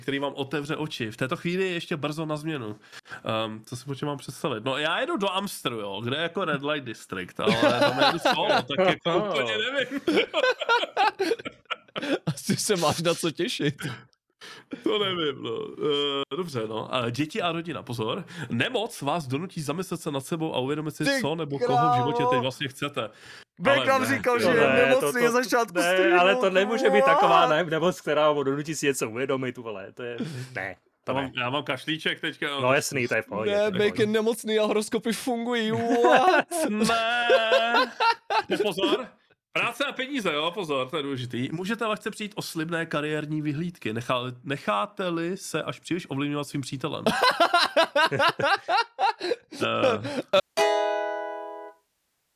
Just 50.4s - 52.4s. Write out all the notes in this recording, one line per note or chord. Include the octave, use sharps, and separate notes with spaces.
E4 G#4 B4 D#5